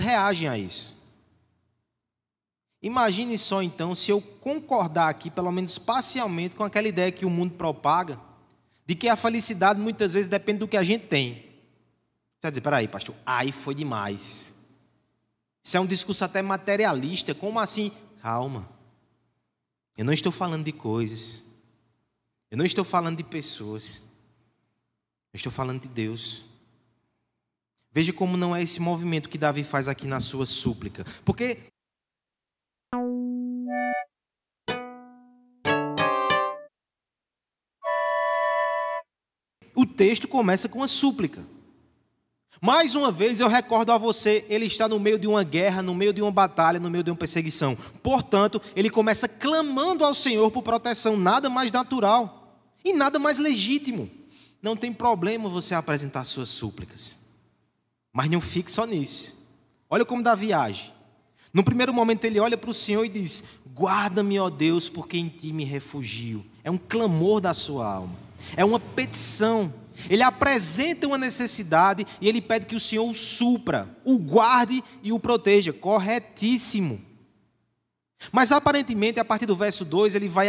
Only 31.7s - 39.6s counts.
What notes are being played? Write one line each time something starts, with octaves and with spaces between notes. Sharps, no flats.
B3
D5 F#5
B3 B4
D3 C#5 E5
C#4 G4 C5 D#5
D5
D5 E5 B5 C#6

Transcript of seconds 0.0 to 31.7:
reagem a isso. Imagine só então se eu concordar aqui, pelo menos parcialmente, com aquela ideia que o mundo propaga, de que a felicidade muitas vezes depende do que a gente tem. Você vai dizer, peraí, pastor, aí foi demais. Isso é um discurso até materialista. Como assim? Calma. Eu não estou falando de coisas. Eu não estou falando de pessoas. Eu estou falando de Deus. Veja como não é esse movimento que Davi faz aqui na sua súplica. Porque